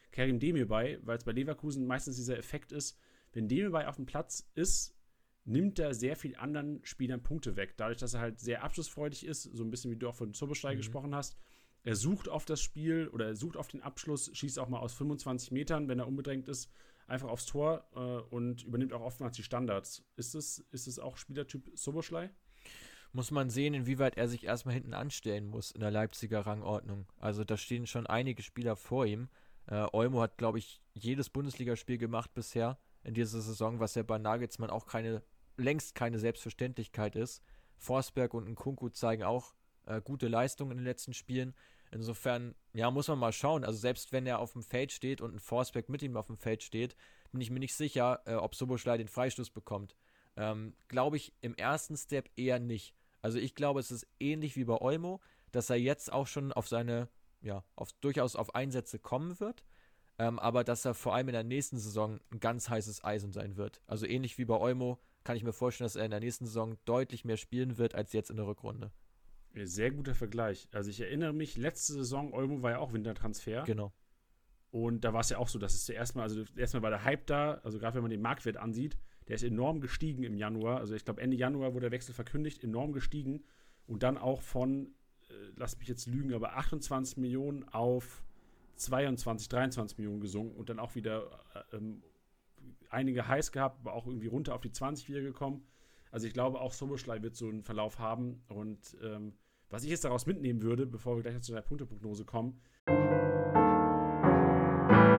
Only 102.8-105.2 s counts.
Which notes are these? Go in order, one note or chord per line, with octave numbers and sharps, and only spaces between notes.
G1 G2 D#3 C5
B4
D#2 D#3 G3 A4
F#1 E2 C#3 F#3
A1 A2 E3 G3 B4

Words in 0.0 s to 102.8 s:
Karim Demirbay, weil es bei Leverkusen meistens dieser Effekt ist, wenn Demirbay auf dem Platz ist, nimmt er sehr viel anderen Spielern Punkte weg. Dadurch, dass er halt sehr abschlussfreudig ist, so ein bisschen wie du auch von Zoboschlei mhm. gesprochen hast. Er sucht auf das Spiel oder er sucht auf den Abschluss, schießt auch mal aus 25 Metern, wenn er unbedrängt ist, einfach aufs Tor äh, und übernimmt auch oftmals die Standards. Ist es, ist es auch Spielertyp Soboschlei? Muss man sehen, inwieweit er sich erstmal hinten anstellen muss in der Leipziger Rangordnung. Also da stehen schon einige Spieler vor ihm. Äh, Olmo hat, glaube ich, jedes Bundesligaspiel gemacht bisher in dieser Saison, was ja bei Nagelsmann auch keine längst keine Selbstverständlichkeit ist. Forsberg und Nkunku zeigen auch äh, gute Leistungen in den letzten Spielen. Insofern, ja, muss man mal schauen. Also selbst wenn er auf dem Feld steht und ein Forsberg mit ihm auf dem Feld steht, bin ich mir nicht sicher, äh, ob Soboschlei den Freistoß bekommt. Ähm, glaube ich im ersten Step eher nicht. Also ich glaube, es ist ähnlich wie bei Olmo, dass er jetzt auch schon auf seine, ja, auf, durchaus auf Einsätze kommen wird. Ähm, aber dass er vor allem in der nächsten Saison ein ganz heißes Eisen sein wird. Also ähnlich wie bei Olmo, kann ich mir vorstellen, dass er in der nächsten Saison deutlich mehr spielen wird als jetzt in der Rückrunde. Sehr guter Vergleich. Also ich erinnere mich, letzte Saison, Olmo war ja auch Wintertransfer. Genau. Und da war es ja auch so, dass es zuerst mal, also erstmal war der Hype da, also gerade wenn man den Marktwert ansieht, der ist enorm gestiegen im Januar. Also ich glaube Ende Januar wurde der Wechsel verkündigt, enorm gestiegen. Und dann auch von, äh, lass mich jetzt lügen, aber 28 Millionen auf 22, 23 Millionen gesunken und dann auch wieder äh, ähm, einige heiß gehabt, aber auch irgendwie runter auf die 20 wieder gekommen. Also ich glaube, auch Soboschlei wird so einen Verlauf haben. Und ähm, was ich jetzt daraus mitnehmen würde, bevor wir gleich zu der Punkteprognose kommen,